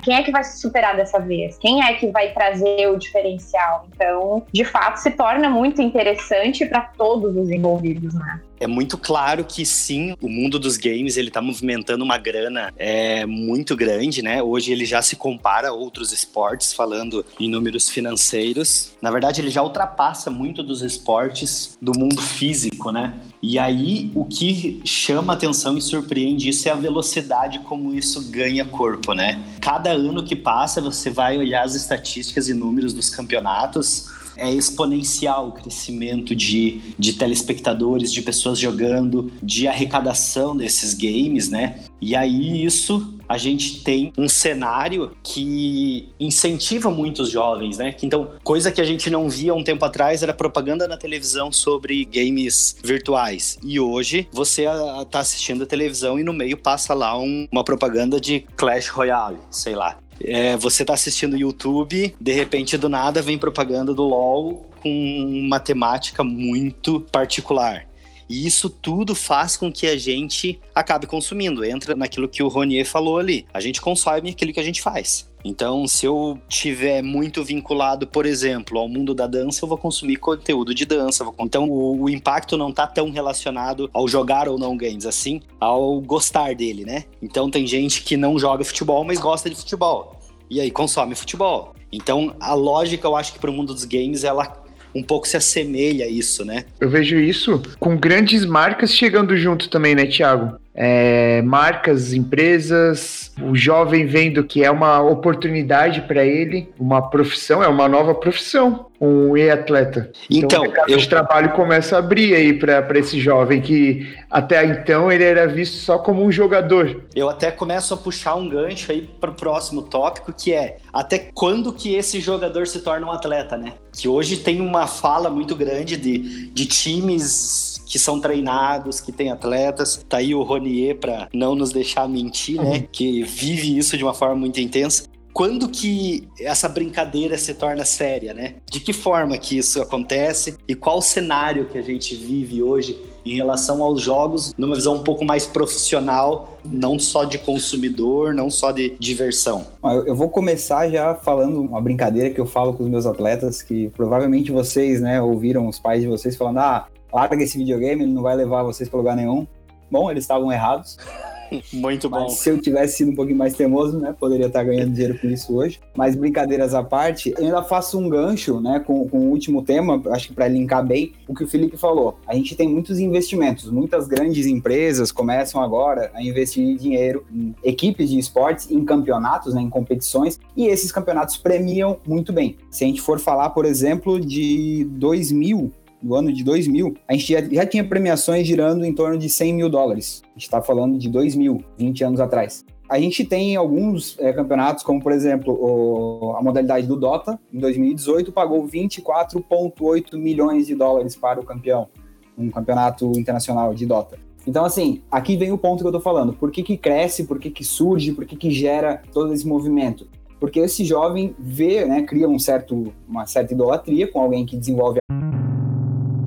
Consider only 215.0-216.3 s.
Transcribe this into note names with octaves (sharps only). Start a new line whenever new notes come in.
C#3
D#3
A#2 C#3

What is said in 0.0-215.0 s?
Quem é que vai se superar dessa vez? Quem é que vai trazer o diferencial? Então, de fato, se torna muito interessante para todos os envolvidos, né? É muito claro que sim, o mundo dos games ele tá movimentando uma grana é, muito grande, né? Hoje ele já se compara a outros esportes, falando em números financeiros. Na verdade, ele já ultrapassa muito dos esportes do mundo físico, né? E aí, o que chama atenção e surpreende isso é a velocidade como isso ganha corpo, né? Cada ano que passa, você vai olhar as estatísticas e números dos campeonatos, é exponencial o crescimento de, de telespectadores, de pessoas jogando, de arrecadação desses games, né? E aí isso a gente tem um cenário que incentiva muitos jovens, né? Então, coisa que a gente não via um tempo atrás era propaganda na televisão sobre games virtuais. E hoje você tá assistindo a televisão e no meio passa lá um, uma propaganda de Clash Royale, sei lá. É, você tá assistindo YouTube, de repente do nada vem propaganda do LoL com uma temática muito particular. E isso tudo faz com que a gente acabe consumindo. Entra naquilo que o Ronier falou ali. A gente consome aquilo que a gente faz. Então, se eu tiver muito vinculado, por exemplo, ao mundo da dança, eu vou consumir conteúdo de dança. Então, o, o impacto não está tão relacionado ao jogar ou não games, assim, ao gostar dele, né? Então, tem gente que não joga futebol, mas gosta de futebol. E aí, consome futebol. Então, a lógica, eu acho que para o mundo dos games, ela um pouco se assemelha a isso, né? Eu vejo isso com grandes marcas chegando junto também, né, Thiago? É, marcas, empresas, o jovem vendo que é uma oportunidade para ele, uma profissão, é uma nova profissão, um e-atleta. Então, então o eu... de trabalho começa a abrir aí para esse jovem que até então ele era visto só como um jogador. Eu até começo a puxar um gancho aí para o próximo tópico, que é até quando que esse jogador se torna um atleta, né? Que hoje tem uma fala muito grande de, de times que são treinados, que tem atletas. Tá aí o Ronier para não nos deixar mentir, né? Uhum. Que vive isso de uma forma muito intensa quando que essa brincadeira se torna séria, né? De que forma que isso acontece e qual o cenário que a gente vive hoje em relação aos jogos numa visão um pouco mais profissional, não só de consumidor, não só de diversão. Eu vou começar já falando uma brincadeira que eu falo com os meus atletas, que provavelmente vocês, né, ouviram os pais de vocês falando, ah, larga esse videogame, ele não vai levar vocês para lugar nenhum. Bom, eles estavam errados. Muito bom. Mas se eu tivesse sido um pouquinho mais teimoso, né, poderia estar ganhando dinheiro com isso hoje. Mas brincadeiras à parte, eu ainda faço um gancho, né, com, com o último tema, acho que para linkar bem o que o Felipe falou. A gente tem muitos investimentos, muitas grandes empresas começam agora a investir dinheiro em equipes de esportes, em campeonatos, né, em competições, e esses campeonatos premiam muito bem. Se a gente for falar, por exemplo, de 2000 no ano de 2000, a gente já, já tinha premiações girando em torno de 100 mil dólares. A gente está falando de 2000, 20 anos atrás. A gente tem alguns é, campeonatos, como por exemplo o, a modalidade do Dota, em 2018 pagou 24,8 milhões de dólares para o campeão, um campeonato internacional de Dota. Então, assim, aqui vem o ponto que eu tô falando. Por que, que cresce, por que, que surge, por que, que gera todo esse movimento? Porque esse jovem vê, né, cria um certo, uma certa idolatria com alguém que desenvolve